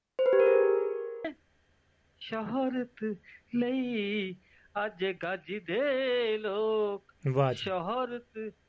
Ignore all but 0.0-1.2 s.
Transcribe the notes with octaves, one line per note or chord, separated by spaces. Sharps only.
C5
B4
G4
A#4
G#4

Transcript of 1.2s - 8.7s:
ਸ਼ੋਹਰਤ ਲਈ ਅੱਜ ਗੱਜਦੇ ਲੋਕ। ਵਾਹ ਸ਼ੋਹਰਤ